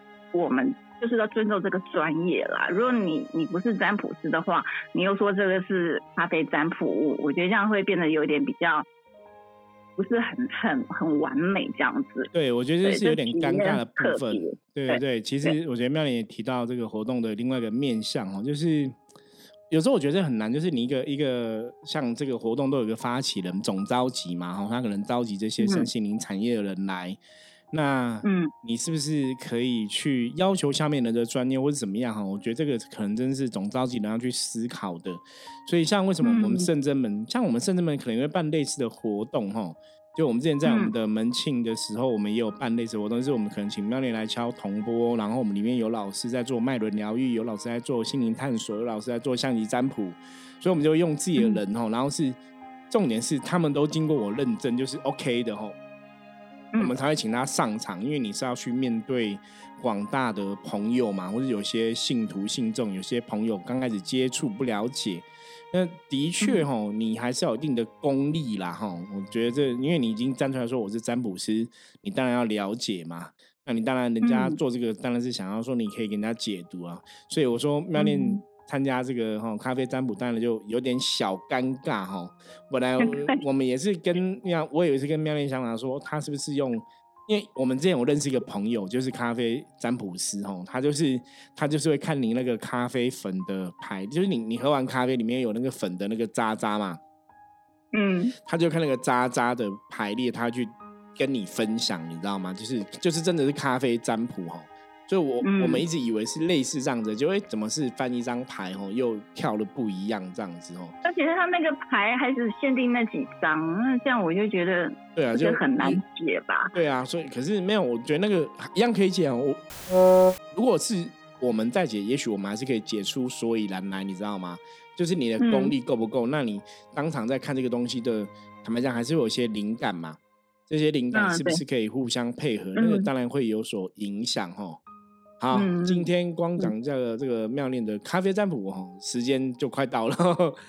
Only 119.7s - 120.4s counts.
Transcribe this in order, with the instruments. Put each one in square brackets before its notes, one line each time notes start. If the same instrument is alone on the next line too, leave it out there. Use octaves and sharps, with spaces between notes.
[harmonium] F#3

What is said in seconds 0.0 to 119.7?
我们，就是要尊重这个专业啦。如果你你不是占卜师的话，你又说这个是咖啡占卜物，我觉得这样会变得有点比较。不是很很很完美这样子，对我觉得这是有点尴尬的部分。对对对，其实我觉得妙玲也提到这个活动的另外一个面向哦，就是有时候我觉得很难，就是你一个一个像这个活动都有一个发起人总召集嘛，哈，他可能召集这些身心灵产业的人来。那嗯，你是不是可以去要求下面人的专业或者怎么样哈？我觉得这个可能真是总召集人要去思考的。所以像为什么我们圣真门，像我们圣真门可能会办类似的活动哈？就我们之前在我们的门庆的时候，我们也有办类似活动，就是我们可能请妙莲来敲铜钵，然后我们里面有老师在做脉轮疗愈，有老师在做心灵探索，有老师在做象棋占卜，所以我们就用自己的人哈，然后是 重点是他们都经过我认证，就是 OK 的哈。我们才会请他上场，因为你是要去面对广大的朋友嘛，或者有些信徒信众，有些朋友刚开始接触不了解，那的确哈，你还是要有一定的功力啦哈。我觉得这，因为你已经站出来说我是占卜师，你当然要了解嘛。那你当然人家做这个当然是想要说你可以给人家解读啊。所以我说妙念。参加这个哈咖啡占卜，当然就有点小尴尬哈。本来我 们也是跟妙，我有一次跟妙莲香长说，他是不是用？因为我们之前我认识一个朋友，就是咖啡占卜师哈，他就是他就是会看你那个咖啡粉的牌，就是你你喝完咖啡里面有那个粉的那个渣渣嘛，嗯，他就看那个渣渣的排列，他去跟你分享，你知道吗？就是就是真的是咖啡占卜哈。所以，我我们一直以为是类似这样子，就会怎么是翻一张牌哦，又跳的不一样这样子哦。而且他那个牌还是限定那几张，那这样我就觉得，对啊，就很难解吧。对啊，所以可是没有，我觉得那个一样可以解。我